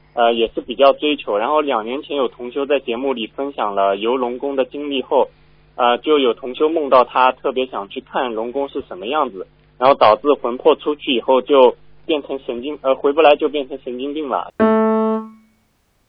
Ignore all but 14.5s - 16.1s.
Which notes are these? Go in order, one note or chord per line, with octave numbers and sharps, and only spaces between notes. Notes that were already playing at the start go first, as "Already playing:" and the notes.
A3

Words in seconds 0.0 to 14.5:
呃呃也是比较追求。然后两年前有同修在节目里分享了游龙宫的经历后，呃就有同修梦到他特别想去看龙宫是什么样子，然后导致魂魄出去以后就变成神经呃回不来就变成神经病了。